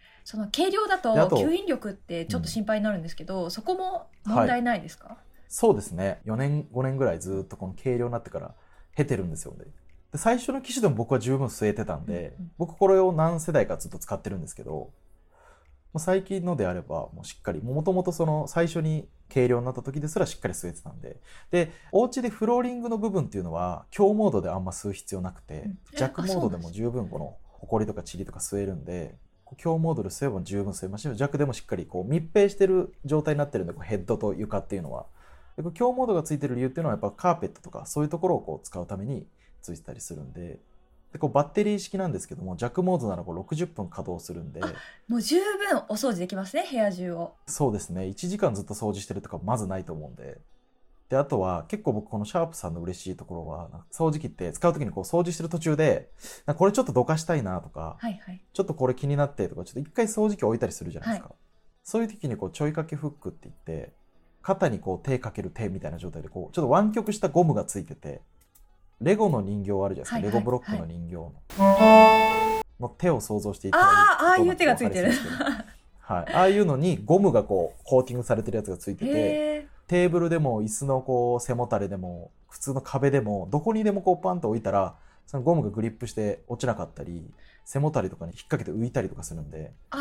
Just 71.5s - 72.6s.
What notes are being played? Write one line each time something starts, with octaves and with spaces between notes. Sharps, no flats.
G3
A3 A4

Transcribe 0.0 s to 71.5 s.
その軽量だと吸引力ってちょっと心配になるんですけど、うん、そこも問題ないですか、はい、そうですね。4年5年ぐらいずっとこの軽量になってから 経てるんですよね。で最初の機種でも僕は十分据えてたんで、うんうん、僕これを何世代かずっと使ってるんですけど最近のであればもうしっかりもともとその最初に軽量になった時ですらしっかり吸えてたんで。で、お家でフローリングの部分っていうのは、強モードであんま吸う必要なくて、弱モードでも十分この、ホコリとかチリとか吸えるんで、強モードで吸えば十分吸えますし、弱でもしっかりこう密閉してる状態になってるんで、こうヘッドと床っていうのは。で強モードがついてる理由っていうのはやっぱカーペットとかそういうところをこう使うためについてたりするんで、でこうバッテリー式なんですけども弱モードならこう60分稼働するんで。もう十分お掃除できますね部屋中を。そうですね。1時間ずっと掃除してるとかまずないと思うんで。であとは結構僕このシャープさんの嬉しいところは掃除機って使う時にこう掃除してる途中でこれちょっとどかしたいなとか、はいはい、ちょっとこれ気になってとかちょっと一回掃除機置いたりするじゃないですか、はい、そういう時にこうちょいかけフックって言って肩にこう手かける手みたいな状態でこうちょっと湾曲したゴムがついててレゴの人形あるじゃないですか、はいはい、レゴブロックの人形の,、